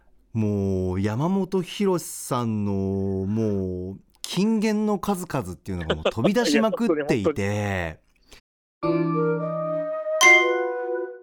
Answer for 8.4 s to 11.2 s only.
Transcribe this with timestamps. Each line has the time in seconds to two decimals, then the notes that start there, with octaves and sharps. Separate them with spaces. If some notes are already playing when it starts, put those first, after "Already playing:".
8.83 E3 D4 F4 D6
9.14 A#4
9.39 D#5
10.21 F4 F#4 F#5 C6 C7
10.40 B4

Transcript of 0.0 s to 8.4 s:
もう山本博さんのもう金言の数々っていうのがもう飛び出しまくっていて。